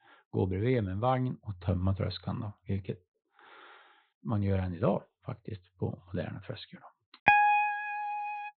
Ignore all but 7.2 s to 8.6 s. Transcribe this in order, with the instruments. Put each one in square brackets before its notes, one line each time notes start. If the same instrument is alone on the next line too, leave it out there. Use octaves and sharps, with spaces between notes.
[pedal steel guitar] G#5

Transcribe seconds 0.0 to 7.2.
gå bredvid med en vagn och tömma tröskan då, vilket man gör än idag faktiskt på moderna tröskor.